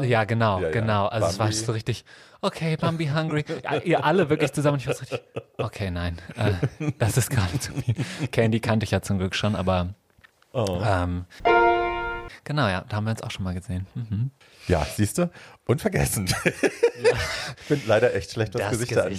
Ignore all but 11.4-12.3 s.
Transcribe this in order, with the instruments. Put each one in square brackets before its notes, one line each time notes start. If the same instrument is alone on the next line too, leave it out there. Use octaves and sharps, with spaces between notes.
[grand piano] F4 A#4 F5